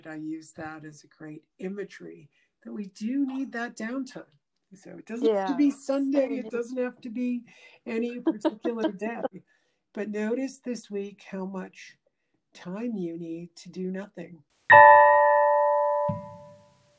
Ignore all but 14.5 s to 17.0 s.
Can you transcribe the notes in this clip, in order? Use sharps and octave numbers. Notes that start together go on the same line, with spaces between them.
D5 A5 B5 A6 A#6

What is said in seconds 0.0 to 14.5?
I use that as a great imagery that we do need that downtime. So it doesn't have to be Sunday, it doesn't have to be any particular day. But notice this week how much time you need to do nothing.